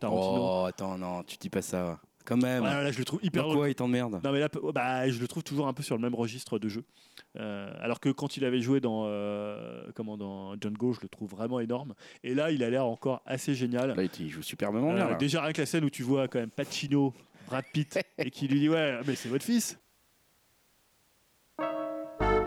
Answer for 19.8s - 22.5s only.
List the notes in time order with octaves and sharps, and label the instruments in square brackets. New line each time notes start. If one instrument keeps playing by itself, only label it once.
[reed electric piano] D#4 C#5 E5
[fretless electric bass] G1 [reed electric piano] D#4 F#4 F5 [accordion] A4